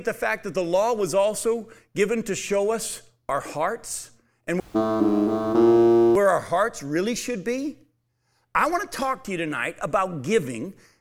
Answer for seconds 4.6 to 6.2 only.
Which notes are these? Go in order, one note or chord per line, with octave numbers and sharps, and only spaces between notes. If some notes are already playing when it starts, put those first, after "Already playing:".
A2
G#2
A2
A#2